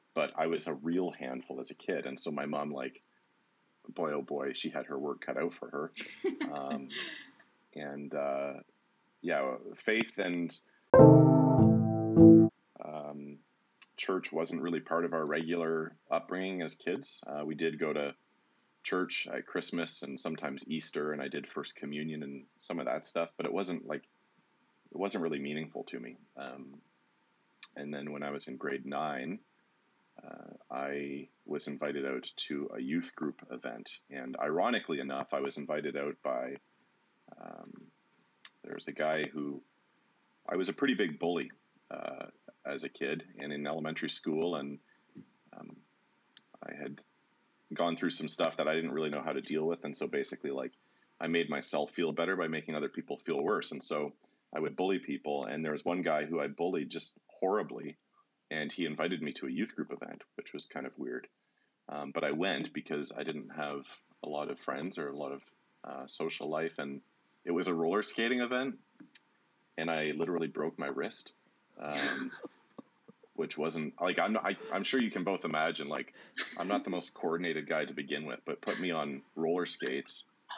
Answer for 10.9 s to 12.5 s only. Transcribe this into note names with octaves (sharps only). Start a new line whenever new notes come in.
C5
C3 D#3 A4
A2 E3
A2 E3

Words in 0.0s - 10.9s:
but I was a real handful as a kid. And so my mom, like, boy, oh boy, she had her work cut out for her. Um, and uh, yeah, faith and